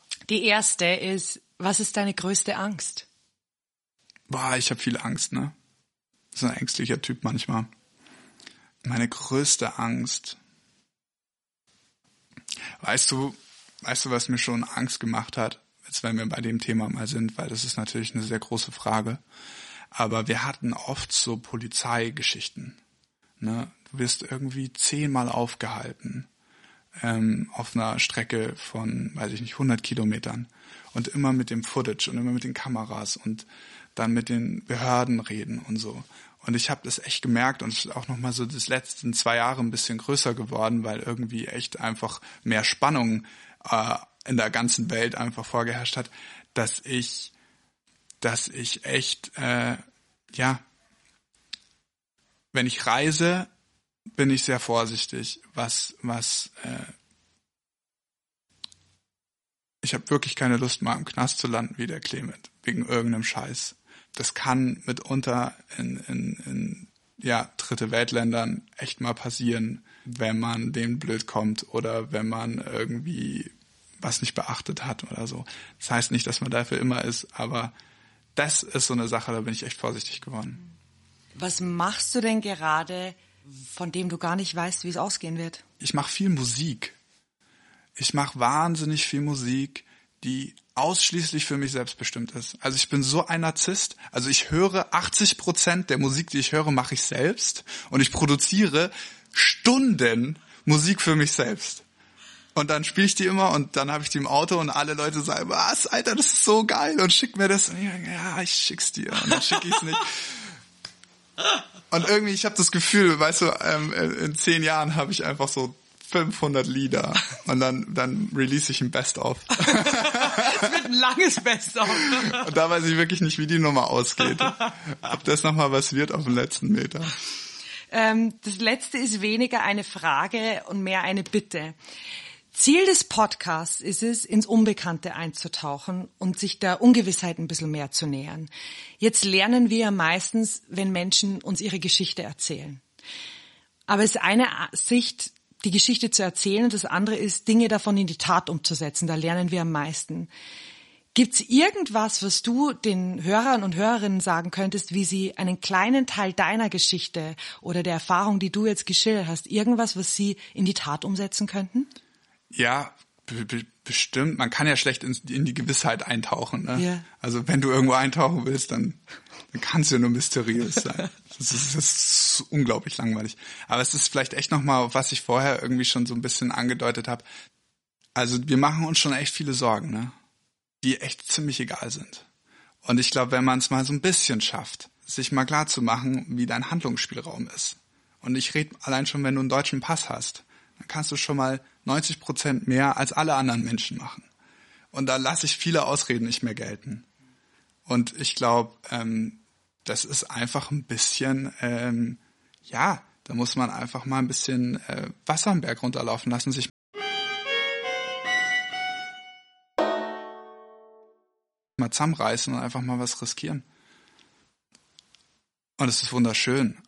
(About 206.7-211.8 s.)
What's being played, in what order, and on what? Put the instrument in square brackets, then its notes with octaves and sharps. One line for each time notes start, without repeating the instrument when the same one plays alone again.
[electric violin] G#4 G5
A#4 C#5
C5 F#5
F#5 B6
F#5
[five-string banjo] A3 D#4 F#4